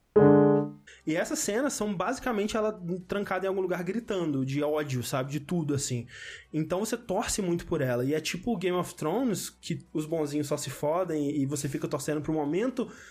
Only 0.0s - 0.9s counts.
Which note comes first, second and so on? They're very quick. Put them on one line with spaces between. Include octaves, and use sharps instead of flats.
G#3 D3 D4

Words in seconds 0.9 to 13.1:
E essas cenas são basicamente ela trancada em algum lugar gritando de ódio, sabe? De tudo, assim. Então você torce muito por ela. E é tipo Game of Thrones, que os bonzinhos só se fodem e você fica torcendo pro momento,